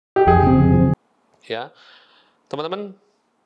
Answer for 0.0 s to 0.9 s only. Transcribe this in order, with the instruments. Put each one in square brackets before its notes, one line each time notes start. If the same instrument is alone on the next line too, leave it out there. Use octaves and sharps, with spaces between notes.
[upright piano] G4
[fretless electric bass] F2 [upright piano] G#4
[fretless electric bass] C#3 F3 C4
F2
C#3 F3 C4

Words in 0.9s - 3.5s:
Ya, teman-teman,